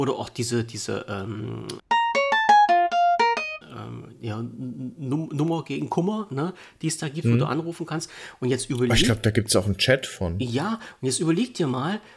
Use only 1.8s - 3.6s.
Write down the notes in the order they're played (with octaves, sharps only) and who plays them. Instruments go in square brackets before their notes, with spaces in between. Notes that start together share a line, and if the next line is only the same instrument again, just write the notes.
[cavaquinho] A#5
C#5
A5
G#5
F4
F5
A#4
D#5